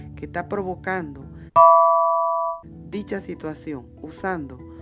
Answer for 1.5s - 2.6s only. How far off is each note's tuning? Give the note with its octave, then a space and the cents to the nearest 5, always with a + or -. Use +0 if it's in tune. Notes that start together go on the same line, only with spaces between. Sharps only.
E5 +30 B5 +0 D6 -35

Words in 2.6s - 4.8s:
dicha situación, usando